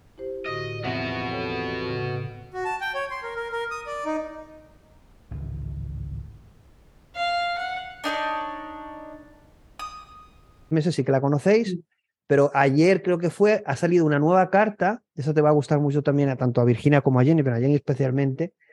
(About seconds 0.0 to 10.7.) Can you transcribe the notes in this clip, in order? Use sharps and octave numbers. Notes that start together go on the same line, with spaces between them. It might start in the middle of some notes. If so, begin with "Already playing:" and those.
E4 G4 C5
A2 D3 F#4 D#5
E2 C3 F3 B3 F#4 E5 A#6
A4 C#5 G5
A2 C#3 G5
F#4
A5
G5
C#5
C6
A#4
A#4
A#4
D#6
D5
D#4
G#1 C#2 A2 E3
F5
F#5
D4 D#4 B4 C#5
D#6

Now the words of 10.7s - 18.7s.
meses sí que la conocéis, pero ayer creo que fue, ha salido una nueva carta, eso te va a gustar mucho también a tanto a Virginia como a Jenny, pero a Jenny especialmente,